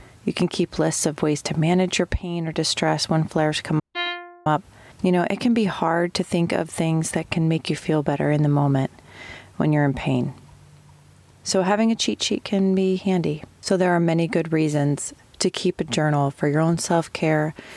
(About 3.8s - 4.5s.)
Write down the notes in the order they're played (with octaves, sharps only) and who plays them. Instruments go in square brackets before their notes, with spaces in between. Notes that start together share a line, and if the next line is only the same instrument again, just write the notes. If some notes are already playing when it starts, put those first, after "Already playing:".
[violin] F4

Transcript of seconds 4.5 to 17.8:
up. You know, it can be hard to think of things that can make you feel better in the moment when you're in pain. So, having a cheat sheet can be handy. So, there are many good reasons to keep a journal for your own self care